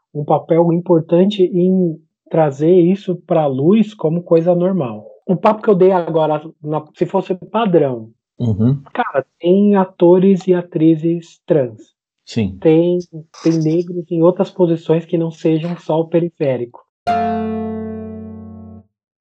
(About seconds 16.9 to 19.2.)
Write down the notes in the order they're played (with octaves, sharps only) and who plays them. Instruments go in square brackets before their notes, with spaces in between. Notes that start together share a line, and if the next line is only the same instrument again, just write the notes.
[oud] F#2 A3 F5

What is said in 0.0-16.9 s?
um papel importante em trazer isso para a luz como coisa normal. Um papo que eu dei agora, na, se fosse padrão, uhum. cara, tem atores e atrizes trans. Sim. Tem, tem negros em outras posições que não sejam só o periférico.